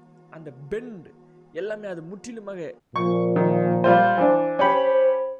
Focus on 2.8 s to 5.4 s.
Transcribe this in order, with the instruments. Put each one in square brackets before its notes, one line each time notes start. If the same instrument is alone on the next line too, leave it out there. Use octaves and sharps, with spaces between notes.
[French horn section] A#2 F3 [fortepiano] C#6
[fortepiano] D#3
G3 F4 C5
[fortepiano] E3 D4 [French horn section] C5
[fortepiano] C#4 G4 B5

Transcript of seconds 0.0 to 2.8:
அந்த பெண்டு எல்லாமே அது முற்றிலுமாக